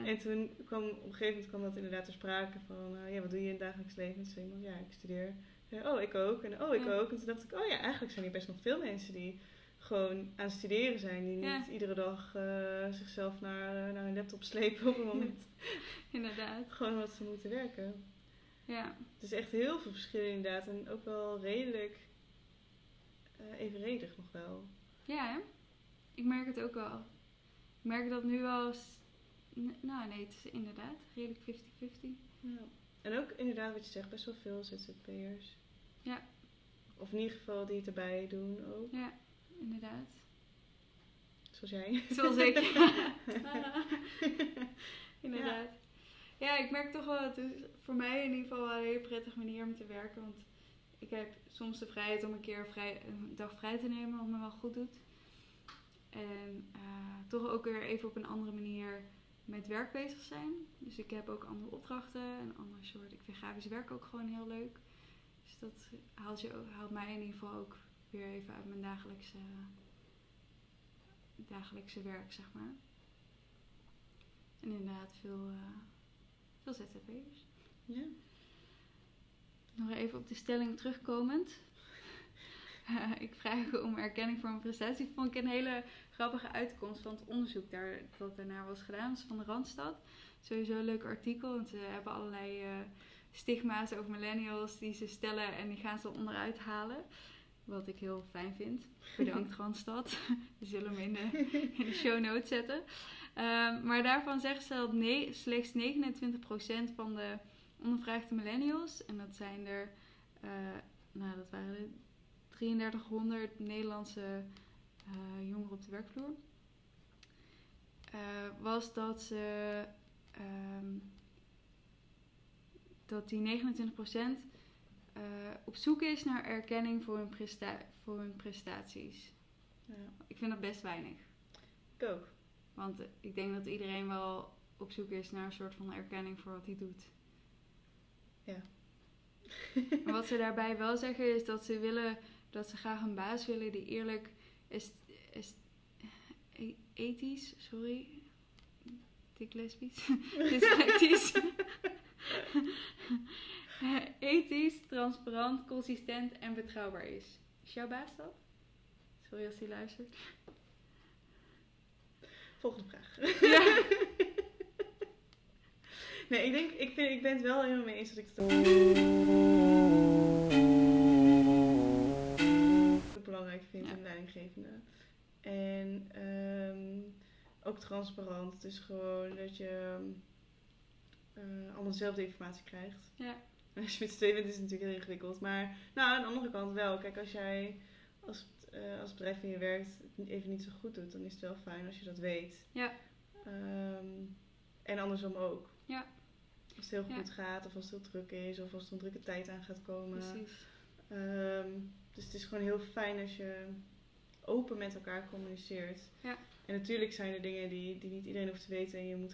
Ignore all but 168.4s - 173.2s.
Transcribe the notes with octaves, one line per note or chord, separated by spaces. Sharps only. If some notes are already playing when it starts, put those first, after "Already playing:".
Already playing: G3
D4
F#4
D4
G3
F#3
E3
D3 C#4
C#3
C#3
B2
C#3
E3 D4
F#3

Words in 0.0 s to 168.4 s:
En toen kwam op een gegeven moment kwam dat inderdaad ter sprake van, eh, ja, wat doe je in het dagelijks leven? Iemand, ja, ik studeer. Oh, ik ook. En oh, ik Ja. ook. En toen dacht ik, oh ja, eigenlijk zijn er best nog veel mensen die gewoon aan het studeren zijn. Die Ja. niet iedere dag eh, zichzelf naar, naar hun laptop slepen op het moment. Inderdaad. gewoon wat ze moeten werken. Ja. Het is echt heel veel verschillen inderdaad. En ook wel redelijk eh, evenredig nog wel. Ja, hè? Ik merk het ook wel. Ik merk dat nu wel... Nou, nee, het is inderdaad redelijk 50-50. Ja. En ook inderdaad wat je zegt, best wel veel ZZP'ers. Ja. Of in ieder geval die het erbij doen ook. Ja, inderdaad. Zoals jij. Zoals ik. inderdaad. Ja. ik merk toch wel, het is voor mij in ieder geval wel een hele prettige manier om te werken. Want ik heb soms de vrijheid om een keer vrij, een dag vrij te nemen, wat me wel goed doet. En eh, toch ook weer even op een andere manier met werk bezig zijn. Dus ik heb ook andere opdrachten en ander soort. Ik vind grafisch werk ook gewoon heel leuk. Dus dat haalt, je, haalt mij in ieder geval ook weer even uit mijn dagelijkse, dagelijkse werk, zeg maar. En inderdaad veel, eh veel ZZP'ers. Ja. Nog even op de stelling terugkomend. Ik vraag om erkenning voor mijn prestatie. Vond ik een hele grappige uitkomst van het onderzoek daar, dat daarnaar was gedaan. Dat is van de Randstad. Sowieso een leuk artikel. Want ze hebben allerlei eh, stigma's over millennials die ze stellen. En die gaan ze onderuit halen. Wat ik heel fijn vind. Bedankt Randstad. We zullen hem in de, in de show notes zetten. Ehm, maar daarvan zeggen ze dat nee, slechts 29% van de ondervraagde millennials, en dat zijn er, eh, nou dat waren er 3300 Nederlandse eh, jongeren op de werkvloer, eh, was dat ze ehm, dat die 29% eh, op zoek is naar erkenning voor hun, presta- voor hun prestaties. ja. Ik vind dat best weinig. Ik ook. Want ik denk dat iedereen wel op zoek is naar een soort van erkenning voor wat hij doet. Ja. Wat ze daarbij wel zeggen is dat ze willen dat ze graag een baas willen die eerlijk is, is e- ethisch, sorry, dik lesbisch, dyslectisch, ethisch, transparant, consistent en betrouwbaar is. Is jouw baas dat? Sorry als hij luistert. Volgende vraag. Ja. Nee, ik denk, ik, vind, ik ben het wel helemaal mee eens dat ik het